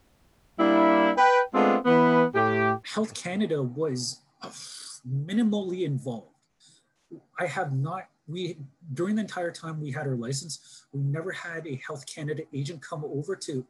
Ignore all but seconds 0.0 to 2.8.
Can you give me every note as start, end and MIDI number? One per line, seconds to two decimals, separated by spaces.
0.59 1.10 55
0.59 1.10 58
0.59 1.10 62
0.59 1.10 64
1.17 1.41 71
1.17 1.41 79
1.54 1.76 56
1.54 1.76 57
1.54 1.76 59
1.54 1.76 60
1.54 1.76 62
1.54 1.76 65
1.85 2.24 52
1.85 2.24 59
1.85 2.24 71
2.35 2.72 45
2.35 2.72 67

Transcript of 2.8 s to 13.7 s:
Health Canada was minimally involved. I have not, we, during the entire time we had our license, we never had a Health Canada agent come over to